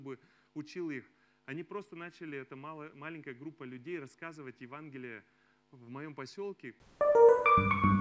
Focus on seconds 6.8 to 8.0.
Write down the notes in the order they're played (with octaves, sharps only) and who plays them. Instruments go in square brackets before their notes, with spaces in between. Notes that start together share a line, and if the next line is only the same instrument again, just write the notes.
[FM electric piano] D5
A#4
B4
D6
G2
C#6
G2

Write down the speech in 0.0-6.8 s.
бы учил их. Они просто начали, эта маленькая группа людей, рассказывать Евангелие в моем поселке